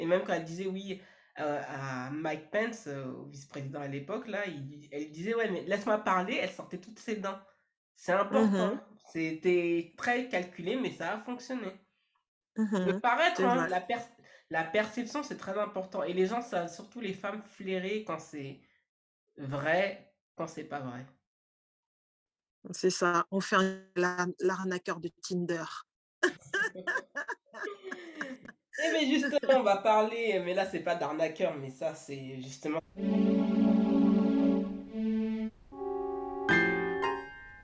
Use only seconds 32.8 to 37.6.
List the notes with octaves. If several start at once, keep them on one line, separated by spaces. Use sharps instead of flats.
G3 A3 C#4
A3
C#4 F#4 G4
F2 A2 G6 A6 C7
G#5 A#5 C6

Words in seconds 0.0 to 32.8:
Et même quand elle disait oui, euh, à Mike Pence, euh, au vice-président à l'époque, là, il, elle disait Ouais, mais laisse-moi parler, elle sortait toutes ses dents. C'est important. Mhm. C'était très calculé, mais ça a fonctionné. Le paraître, hein, la, la perception, c'est très important. Et les gens, ça, surtout les femmes, flairer quand c'est vrai, quand c'est pas vrai. C'est ça, on fait l'arnaqueur de Tinder. Eh mais justement, on va parler, mais là c'est pas d'arnaqueur, mais ça c'est justement